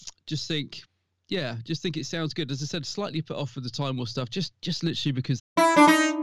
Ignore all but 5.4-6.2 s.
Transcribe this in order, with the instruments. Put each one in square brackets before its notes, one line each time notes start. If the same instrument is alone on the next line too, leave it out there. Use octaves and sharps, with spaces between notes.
[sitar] E4
D4
D#4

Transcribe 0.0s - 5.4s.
just think, yeah, just think it sounds good. As I said, slightly put off with the Time War stuff, just just literally because